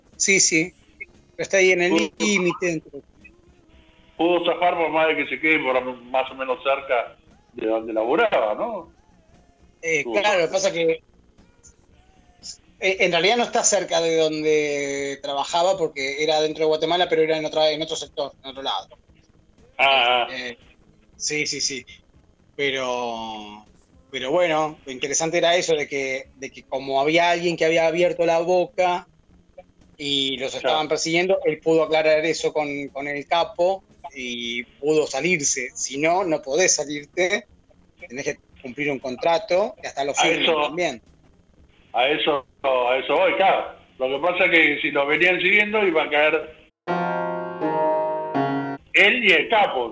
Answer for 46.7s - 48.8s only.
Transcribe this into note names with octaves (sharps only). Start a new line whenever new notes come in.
F3 C4 D#4 F#4 C5
D#3 G#3 D#4 A#4
C#3 C#4 F#4 C#5 F5